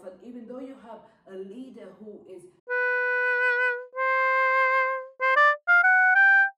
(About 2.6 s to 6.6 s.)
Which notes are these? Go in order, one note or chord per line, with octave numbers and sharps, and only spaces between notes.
B4
C5
C5
D5
F5
F#5
G5